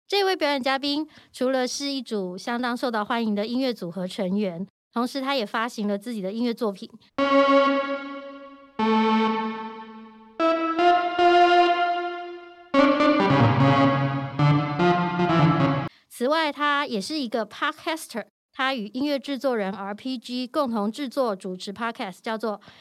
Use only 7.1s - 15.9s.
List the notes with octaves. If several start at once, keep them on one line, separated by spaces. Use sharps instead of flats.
C#4
A3
E4
F4
F4
C#4
D4
D4
G3
C#3
A#2
C#3
D3
F3
F3
E3
D3
C#3